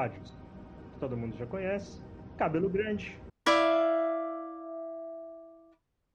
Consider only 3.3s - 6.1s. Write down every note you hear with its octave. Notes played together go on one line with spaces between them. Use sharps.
E4 D5 E5 F5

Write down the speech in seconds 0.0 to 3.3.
Adios. Todo mundo já conhece. Cabelo grande,